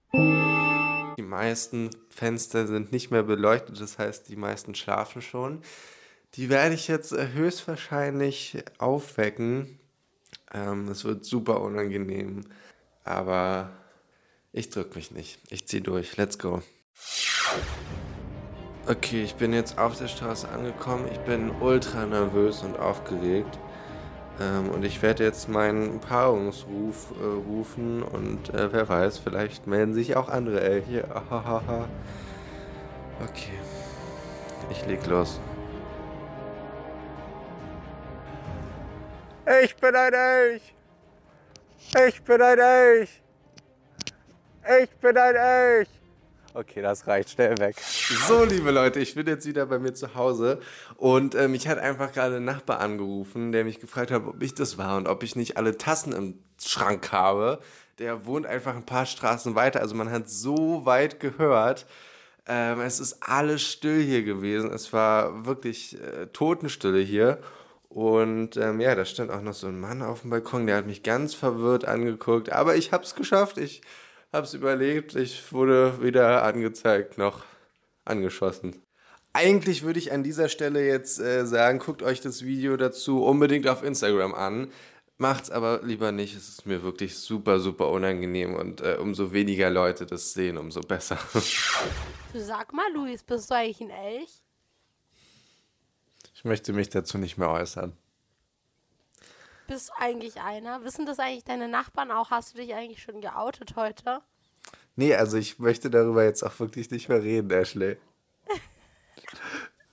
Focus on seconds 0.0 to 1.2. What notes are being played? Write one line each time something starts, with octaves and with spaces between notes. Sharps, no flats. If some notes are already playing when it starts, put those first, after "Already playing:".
D#3 C4 D4 G#4 A4 E7